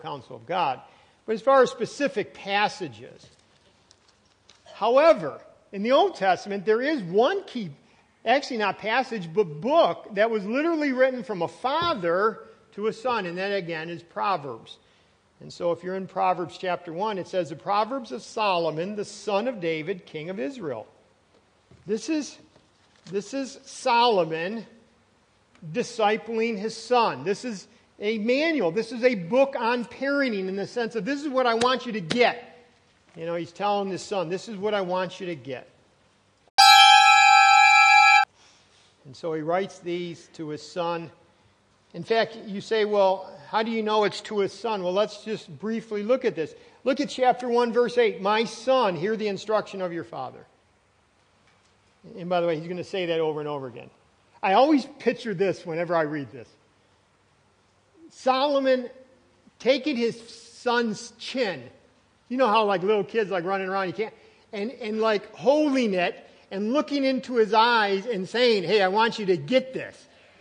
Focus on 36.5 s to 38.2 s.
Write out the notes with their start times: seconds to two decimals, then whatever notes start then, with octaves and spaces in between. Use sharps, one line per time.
36.58 G5 G#5 E6 D7